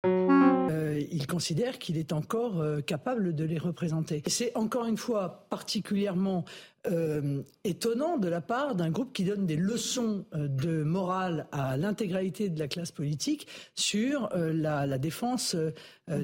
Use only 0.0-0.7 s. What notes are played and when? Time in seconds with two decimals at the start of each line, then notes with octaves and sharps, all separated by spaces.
0.04 F#3
0.28 C#4
0.41 C4